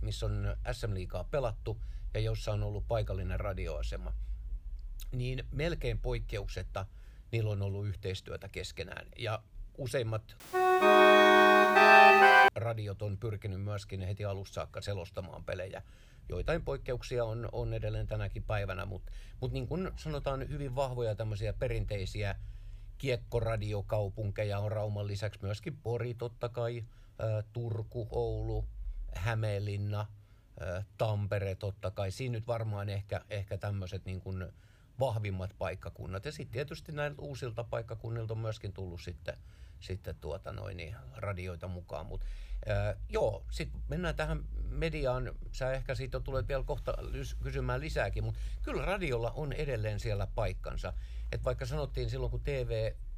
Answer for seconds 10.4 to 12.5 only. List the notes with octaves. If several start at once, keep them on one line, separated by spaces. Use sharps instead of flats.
F#4
G#3 D#4 F#4 C#6 D#6
G#3 G4 E5 G5 A5 D#6
G4 C5 F#5 G5 B5 F#6